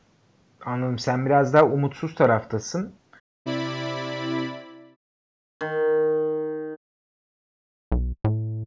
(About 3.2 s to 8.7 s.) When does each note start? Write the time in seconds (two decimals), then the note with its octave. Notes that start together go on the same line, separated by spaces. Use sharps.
3.46 C3 E4 D5 B5
5.61 D#3
7.92 B1
8.24 A2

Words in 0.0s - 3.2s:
Anladım. Sen biraz daha umutsuz taraftasın.